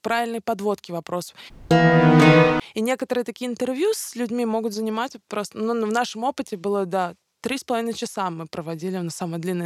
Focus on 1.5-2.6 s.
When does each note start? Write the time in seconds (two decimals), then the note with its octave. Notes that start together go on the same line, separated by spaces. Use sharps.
1.71 D#3 E3 A#3 B3
2.19 D3 D#4